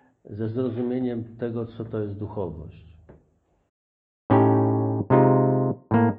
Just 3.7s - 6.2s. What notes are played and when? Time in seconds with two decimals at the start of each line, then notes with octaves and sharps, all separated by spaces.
4.30 A2 C#4 D#4 G4
5.10 C3 G#3 D#4 F4
5.91 A2 A#3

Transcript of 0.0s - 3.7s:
ze zrozumieniem tego, co to jest duchowość.